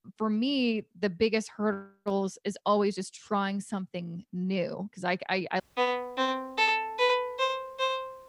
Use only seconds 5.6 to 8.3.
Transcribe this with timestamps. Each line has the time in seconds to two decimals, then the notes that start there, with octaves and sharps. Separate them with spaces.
5.77 B3
6.17 C4
6.57 A4
6.98 B4
7.39 C5
7.79 C5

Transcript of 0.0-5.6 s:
for me, the biggest hurdles is always just trying something new because I, I, I